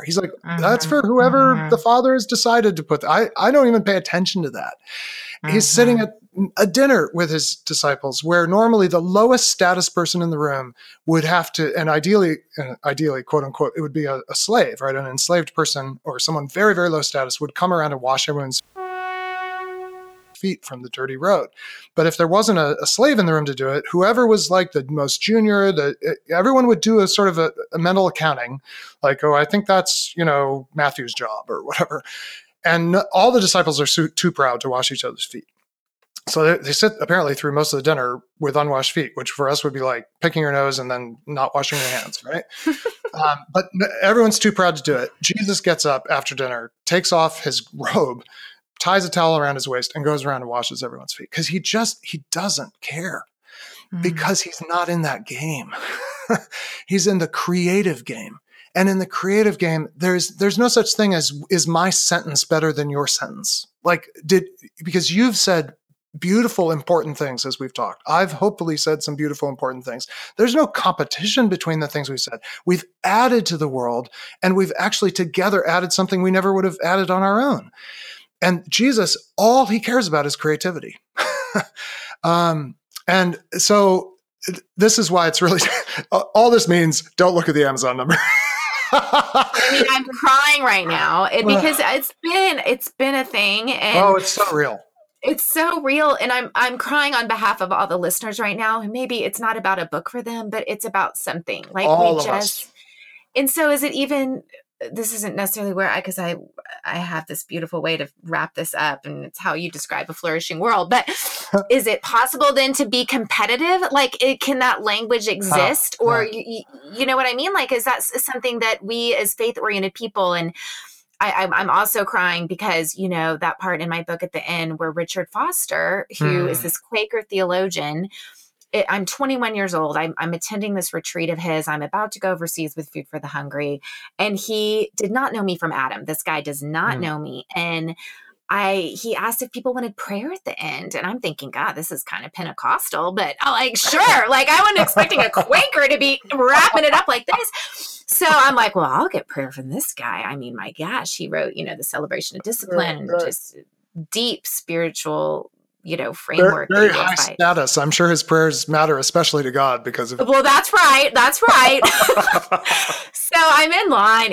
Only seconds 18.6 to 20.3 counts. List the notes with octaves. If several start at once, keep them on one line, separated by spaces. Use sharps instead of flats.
F#4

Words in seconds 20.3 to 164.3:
feet from the dirty road. But if there wasn't a, a slave in the room to do it whoever was like the most junior the everyone would do a sort of a, a mental accounting like oh i think that's you know matthew's job or whatever. And all the disciples are too proud to wash each other's feet so they, they, sit apparently through most of the dinner with unwashed feet, which for us would be like picking your nose and then not washing your hands, right? um, but everyone's too proud to do it. Jesus gets up after dinner, takes off his robe, ties a towel around his waist, and goes around and washes everyone's feet because he just he doesn't care mm. because he's not in that game. he's in the creative game. And in the creative game, there's there's no such thing as is my sentence better than your sentence. Like did because you've said beautiful, important things as we've talked. I've hopefully said some beautiful, important things. There's no competition between the things we said. We've added to the world and we've actually together added something we never would have added on our own. And Jesus, all he cares about is creativity. um, and so this is why it's really, all this means don't look at the Amazon number. I mean, I'm crying right now because it's been it's been a thing. And oh, it's so real it's so real and i'm i'm crying on behalf of all the listeners right now. And maybe it's not about a book for them but it's about something. Like All we just us. and so is it even this isn't necessarily where i because i i have this beautiful way to wrap this up and it's how you describe a flourishing world but is it possible then to be competitive? Like it, can that language uh, exist? Or yeah. you, you, you know what i mean? Like is that something that we as faith oriented people and I, I'm- I'm also crying because you know that part in my book at the end where Richard Foster, who is Hmm. this Quaker theologian, it, I'm 21 years old. I'm, I'm attending this retreat of his. I'm about to go overseas with Food for the Hungry, and he did not know me from Adam. This guy does not Hmm. know me, and I he asked if people wanted prayer at the end, and I'm thinking, God, this is kind of Pentecostal, but I'm like, sure. like I wasn't expecting a Quaker to be wrapping it up like this. So I'm like, well, I'll get prayer from this guy. I mean, my gosh, he wrote, you know, the celebration of discipline right. just deep spiritual, you know, framework. that very high status. I'm sure his prayers matter, especially to God, because of. Well, that's right. That's right. so I'm in line.